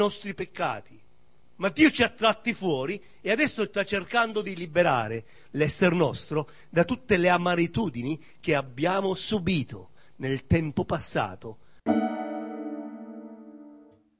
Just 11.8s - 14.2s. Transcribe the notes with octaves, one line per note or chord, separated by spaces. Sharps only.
A3 A#3 D4 D#4 E5 F#5